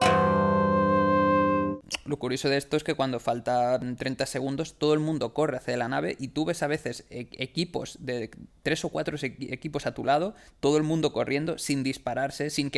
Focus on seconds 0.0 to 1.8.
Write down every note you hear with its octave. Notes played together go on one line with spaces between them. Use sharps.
E2 G2 F#4 C5